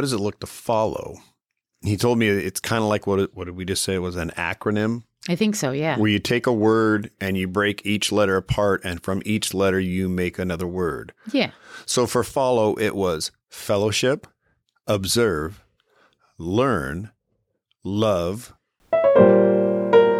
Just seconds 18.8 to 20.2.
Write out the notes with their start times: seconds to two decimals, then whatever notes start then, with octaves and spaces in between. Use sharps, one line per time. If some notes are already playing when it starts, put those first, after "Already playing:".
18.93 E5
19.04 C#5
19.15 A#2 G3 A#3 C5
19.93 A#4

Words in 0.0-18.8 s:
does it look to follow? He told me it's kind of like what, what did we just say it was an acronym I think so, yeah. where you take a word and you break each letter apart and from each letter you make another word. Yeah. So for follow, it was fellowship, observe, learn, love,